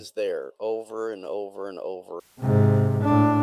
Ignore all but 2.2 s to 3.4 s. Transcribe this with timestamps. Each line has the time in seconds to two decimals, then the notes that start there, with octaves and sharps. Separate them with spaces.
2.40 G#2 C3
3.03 A2 D4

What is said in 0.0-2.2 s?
is there over and over and over.